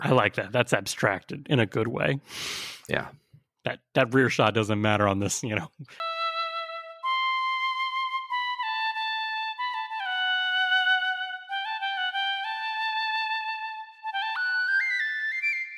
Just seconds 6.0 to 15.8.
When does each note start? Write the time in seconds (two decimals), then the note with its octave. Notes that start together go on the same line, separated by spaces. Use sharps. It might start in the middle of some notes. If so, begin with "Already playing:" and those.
Already playing: E5
7.03 C6
8.30 B5
8.58 B5
8.63 A5
8.95 A5
9.58 B5
9.74 A5
9.90 A5
10.00 G5
10.06 F#5
11.49 G5
11.65 A5
11.81 G5
11.97 F#5
12.13 G5
12.44 A5
14.04 A5
14.13 G5
14.22 A5
14.36 F#6
14.68 G6
14.80 C7
14.90 B6
15.00 A6
15.32 C7
15.42 D7
15.53 C7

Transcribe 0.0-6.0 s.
I like that. That's abstracted in a good way. Yeah. That that rear shot doesn't matter on this, you know,